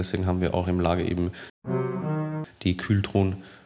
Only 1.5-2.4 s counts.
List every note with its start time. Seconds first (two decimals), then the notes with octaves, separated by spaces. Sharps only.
1.67 C3 F#3
2.02 D#3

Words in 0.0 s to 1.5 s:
Deswegen haben wir auch im Lager eben